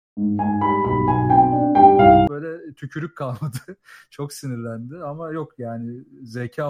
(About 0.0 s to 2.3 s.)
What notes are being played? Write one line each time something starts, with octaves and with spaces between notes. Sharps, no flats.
G#2
G#2 G#5
G3 B5
B1 B5
B2 G#5
C4 G5
D4
G3 G5
C2 F5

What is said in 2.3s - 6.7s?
böyle tükürük kalmadı. Çok sinirlendi ama yok yani zeka